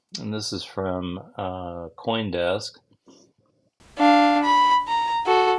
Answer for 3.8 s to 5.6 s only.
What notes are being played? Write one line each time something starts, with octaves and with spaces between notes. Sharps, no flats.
D4 F5
B5
A#5
F#4 A4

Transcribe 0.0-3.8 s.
and this is from uh, CoinDesk,